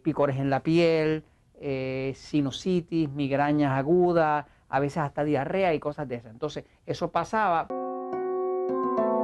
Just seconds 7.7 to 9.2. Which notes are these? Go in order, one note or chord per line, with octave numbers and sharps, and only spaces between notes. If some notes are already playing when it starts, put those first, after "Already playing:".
Already playing: C4 F#4
F#4
C4
B3
A3